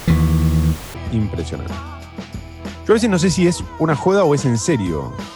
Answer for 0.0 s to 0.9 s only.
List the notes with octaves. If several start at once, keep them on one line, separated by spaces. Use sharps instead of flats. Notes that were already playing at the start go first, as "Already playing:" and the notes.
D#2 E3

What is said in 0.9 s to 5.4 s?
impresionante. Yo a veces no sé si es una joda o es en serio.